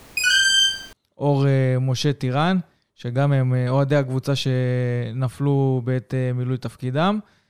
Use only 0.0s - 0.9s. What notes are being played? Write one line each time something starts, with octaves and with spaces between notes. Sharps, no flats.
D#7
F#6
G6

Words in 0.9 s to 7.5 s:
אור uh, משה טירן, שגם הם uh, אוהדי הקבוצה שנפלו בעת uh, מילוי תפקידם.